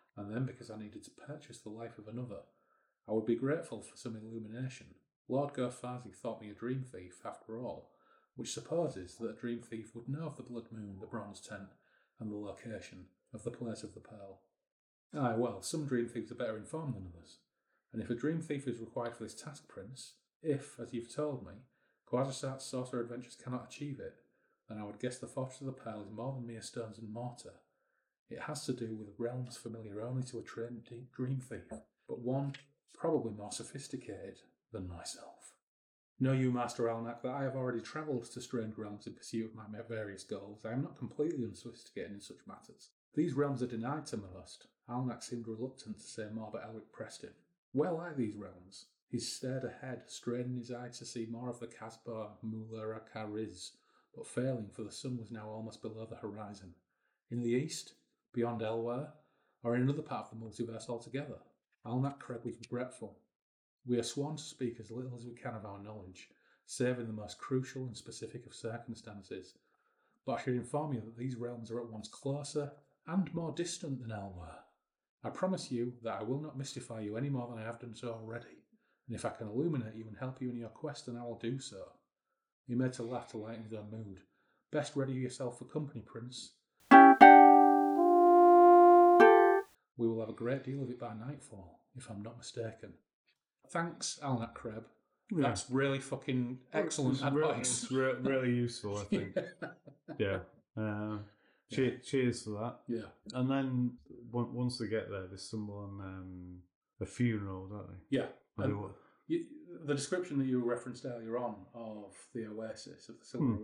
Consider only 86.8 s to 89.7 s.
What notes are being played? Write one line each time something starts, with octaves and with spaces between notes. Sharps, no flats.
C#4 E4 G4
D4 G4 F#5
F4
G4 A4